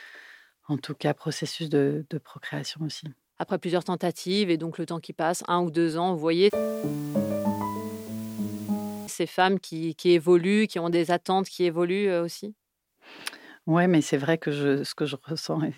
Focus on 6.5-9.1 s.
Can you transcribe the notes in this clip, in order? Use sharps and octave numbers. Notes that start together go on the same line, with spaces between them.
A3 D5
D3
G#2 C#5
D5
G#2 A5
B5
A3
A2
G#2
G#3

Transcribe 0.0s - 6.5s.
en tout cas, processus de, procréation aussi. Après plusieurs tentatives et donc le temps qui passe, un ou deux ans, vous voyez